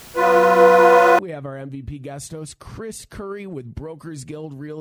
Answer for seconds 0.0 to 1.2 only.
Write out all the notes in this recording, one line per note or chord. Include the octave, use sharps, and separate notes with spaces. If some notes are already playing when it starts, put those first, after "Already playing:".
F#3 B3 F4 B4